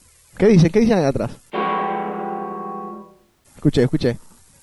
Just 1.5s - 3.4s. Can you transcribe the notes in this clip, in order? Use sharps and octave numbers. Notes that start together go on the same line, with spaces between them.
F3 G3 G#3 F#4 G4 B4